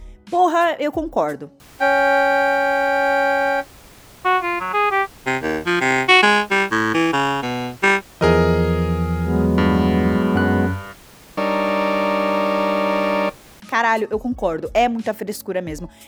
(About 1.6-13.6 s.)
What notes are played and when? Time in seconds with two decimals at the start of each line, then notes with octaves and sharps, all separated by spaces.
1.80 C#4 G5
4.25 F#4
4.43 F4
4.60 F#3
4.74 G#4
4.91 G4
5.27 C3
5.43 D#2
5.66 F3
5.81 C3
6.08 F#4
6.23 G#3
6.51 G3
6.71 A2
6.94 E3
7.13 C#3
7.42 B2
7.83 G3
8.21 E2 E3 F3 G#4 A#4 D#5
9.24 F#3 G#3 B3
9.58 G2
10.35 F#2 F#6
11.37 G3 D4 D#4 A#4 C#5 D5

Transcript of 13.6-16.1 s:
Caralho, eu concordo. É muita frescura mesmo.